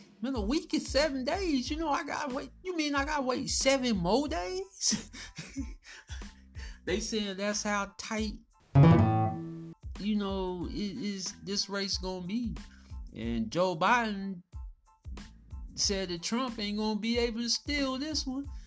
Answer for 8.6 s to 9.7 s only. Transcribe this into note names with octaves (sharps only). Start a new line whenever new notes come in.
C#3
E3
A#2
A2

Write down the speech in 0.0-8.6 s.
Man, a week is seven days. You know, I gotta wait. You mean I gotta wait seven more days? they saying that's how tight,